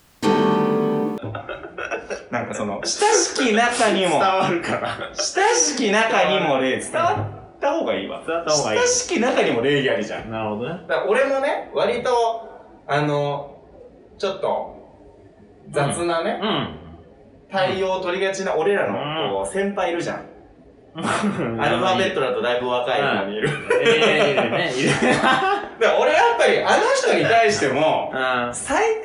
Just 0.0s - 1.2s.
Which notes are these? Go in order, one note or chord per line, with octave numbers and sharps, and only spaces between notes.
D3 D#3 F#3 G3 A3 B3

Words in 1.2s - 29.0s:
なんかその、親しき中にあ。も、わるから。親しき中にも礼、伝わった方がいいわ。伝わった方がいい親しき中にも礼儀ありじゃん。なるほどね。だから俺もね、割と、あの、ちょっと、雑なね、うん。対応を取りがちな俺らの、こう、先輩いるじゃん。アルファベットだとだいぶ若いのにいる。ええ、いるね、いる。だから俺やっぱり、あの人に対しても、あ最